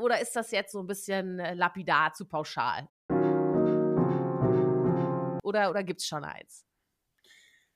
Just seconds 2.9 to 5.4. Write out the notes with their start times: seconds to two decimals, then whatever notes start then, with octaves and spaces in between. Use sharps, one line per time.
3.10 D#3 F#3 C#4 F4
3.53 D#3 F#3 A#3 D#4
3.97 C#3 F3 C4 F#4
4.41 C3 D#3 F#3
4.84 C#3 F3 C4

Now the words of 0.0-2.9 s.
Oder ist das jetzt so ein bisschen äh, lapidar zu pauschal?